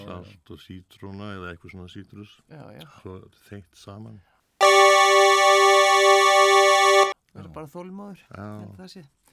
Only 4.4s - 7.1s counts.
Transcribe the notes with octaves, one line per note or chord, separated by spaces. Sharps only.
G4 D5 C#6